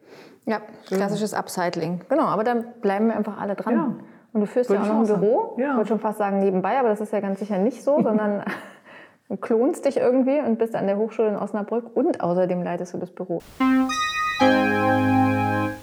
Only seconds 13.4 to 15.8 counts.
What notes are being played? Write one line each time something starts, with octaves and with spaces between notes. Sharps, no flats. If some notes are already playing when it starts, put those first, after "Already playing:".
C4
D#6 A#6 B6
G#2 C4 G5 G#5